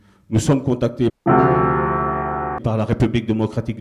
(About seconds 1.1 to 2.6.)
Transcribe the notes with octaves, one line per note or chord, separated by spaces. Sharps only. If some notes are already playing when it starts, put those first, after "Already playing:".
D2 C3 F3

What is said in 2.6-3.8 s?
par la République démocratique